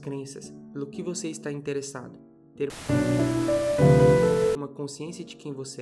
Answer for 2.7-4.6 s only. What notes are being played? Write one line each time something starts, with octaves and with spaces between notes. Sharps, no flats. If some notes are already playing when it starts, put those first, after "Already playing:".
B1 B2 D4
E4
D5
D2 C3 F3 B4
B4
A4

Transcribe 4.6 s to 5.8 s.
uma consciência de quem você